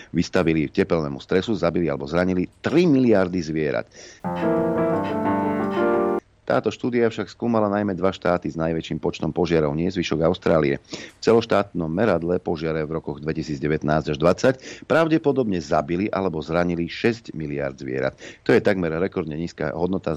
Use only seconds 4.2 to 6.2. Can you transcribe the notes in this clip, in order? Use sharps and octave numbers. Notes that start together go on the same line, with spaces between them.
F2
E3 A#3 E4
F2
E3 A#3 E4
G2
D3 A3
G2
D3 A3
G3
A#3 D4 F4
G3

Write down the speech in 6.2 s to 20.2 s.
Táto štúdia však skúmala najmä dva štáty s najväčším počtom požiarov, nie zvyšok Austrálie. V celoštátnom meradle požiare v rokoch 2019 až 2020 pravdepodobne zabili alebo zranili 6 miliard zvierat. To je takmer rekordne nízka hodnota.